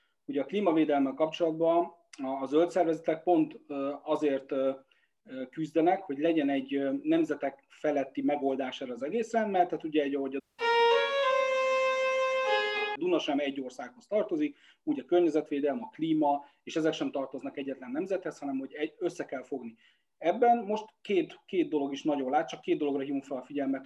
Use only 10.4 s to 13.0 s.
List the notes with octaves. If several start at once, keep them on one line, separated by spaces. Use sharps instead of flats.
A#4
C#5
C5
G#4